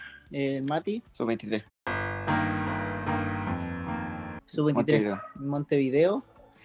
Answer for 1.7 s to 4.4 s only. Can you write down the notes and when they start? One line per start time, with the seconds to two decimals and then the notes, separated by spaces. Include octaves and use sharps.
1.87 G1
2.27 G2 D#3 A#3
2.67 G1
3.06 G2 D#3 A#3
3.47 F2
3.87 D#3 A#3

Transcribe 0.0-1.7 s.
eh, el Mati, Sub-23.